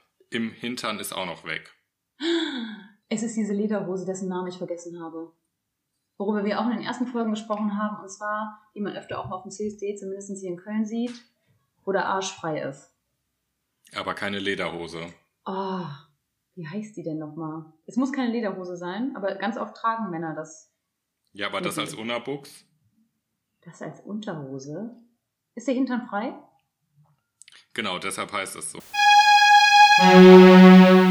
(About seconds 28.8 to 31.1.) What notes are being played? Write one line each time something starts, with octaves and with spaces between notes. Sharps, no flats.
G#5
F#3